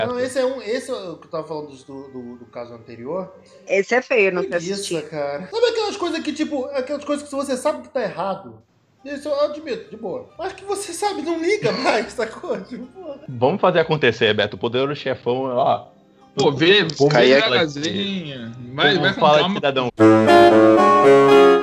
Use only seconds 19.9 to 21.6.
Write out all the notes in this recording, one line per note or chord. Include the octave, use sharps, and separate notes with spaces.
A2
G#3 D4 F4
A2
G#3 D4 F#4
C#3
F#3 C#4 F4 G#4